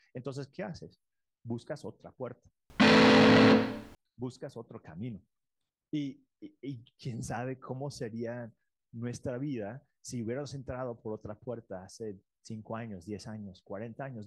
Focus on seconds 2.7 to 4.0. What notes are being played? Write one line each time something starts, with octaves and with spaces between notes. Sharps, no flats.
A3 C4 D4 A4 B4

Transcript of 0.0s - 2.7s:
Entonces, ¿qué haces? Buscas otra puerta,